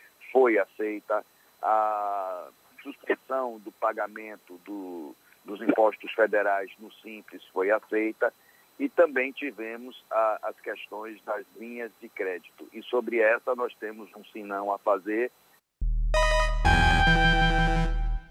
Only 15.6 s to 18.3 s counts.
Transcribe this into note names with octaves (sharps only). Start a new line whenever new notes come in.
D#1
D#5 B5
B1 E2 G5 G#5
E3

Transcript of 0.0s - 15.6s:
foi aceita, a suspensão do pagamento do, dos impostos federais no Simples foi aceita e também tivemos a, as questões das linhas de crédito. E sobre essa nós temos um sinão a fazer,